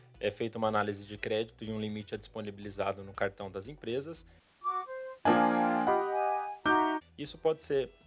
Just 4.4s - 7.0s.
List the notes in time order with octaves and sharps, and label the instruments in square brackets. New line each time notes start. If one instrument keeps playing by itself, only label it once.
[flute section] F#4 D6
C5
[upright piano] F3 A#3 D4 [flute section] F4 G5 [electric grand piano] G#5
[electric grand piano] G4 D#5 F#5 [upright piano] B5
[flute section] G#5
[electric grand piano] D#4 [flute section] F#4 E5 A#5 [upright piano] D6 G6